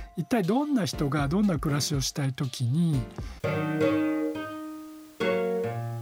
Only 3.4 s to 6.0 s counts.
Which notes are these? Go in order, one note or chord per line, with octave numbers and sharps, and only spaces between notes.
D#3 F#3 D4
D#3 C#4
D#4
F#3 A#3 C#5
A#2